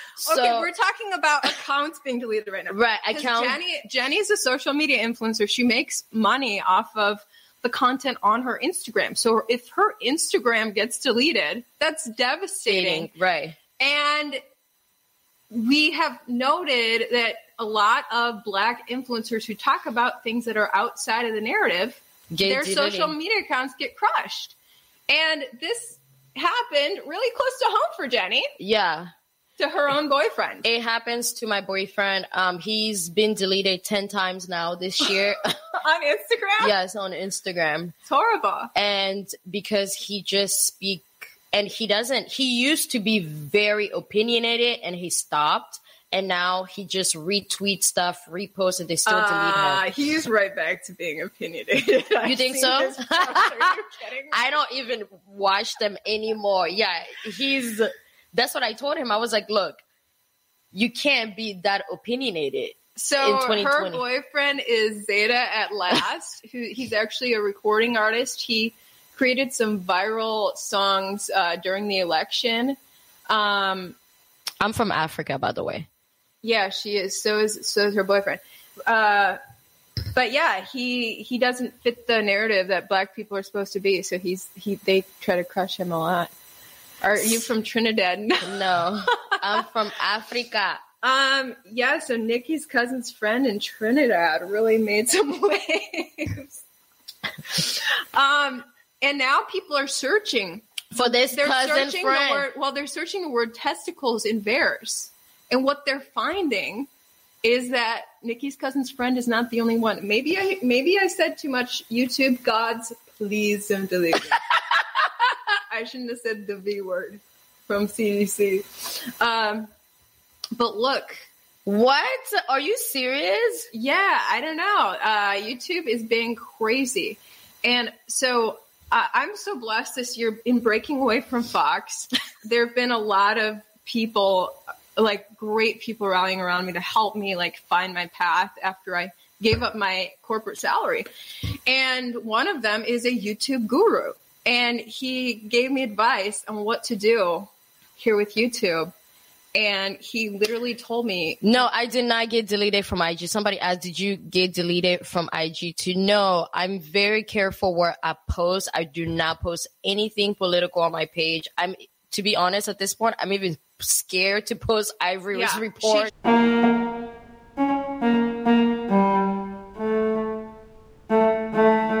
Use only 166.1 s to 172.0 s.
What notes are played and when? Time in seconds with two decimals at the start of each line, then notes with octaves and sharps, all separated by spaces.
166.25 A#3
167.57 C#4
168.02 A#3
168.46 A#3
168.89 G3
169.78 A3
171.10 A3
171.54 A3